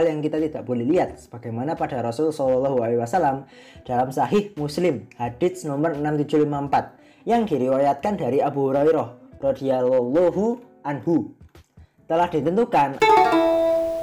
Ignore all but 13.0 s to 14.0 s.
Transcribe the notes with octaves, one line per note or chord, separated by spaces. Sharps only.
A4
G#4
F#4
A#3
E4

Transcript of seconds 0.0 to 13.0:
yang kita tidak boleh lihat sebagaimana pada Rasul Shallallahu alaihi wasallam dalam Sahih Muslim hadits nomor 6754 yang diriwayatkan dari Abu Hurairah radhiyallahu anhu. Telah ditentukan